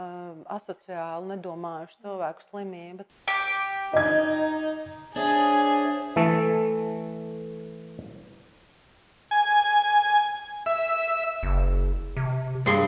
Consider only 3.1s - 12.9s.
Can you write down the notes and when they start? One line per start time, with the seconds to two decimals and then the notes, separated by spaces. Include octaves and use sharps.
3.28 G4
3.94 D#4 D#5 G#6
5.16 D4 G#4 C5 C#5 E5 G#5
6.16 E3 A3 A4
9.31 G#5
10.66 E5
11.43 F#1
12.17 C3
12.66 G2 G#4 C6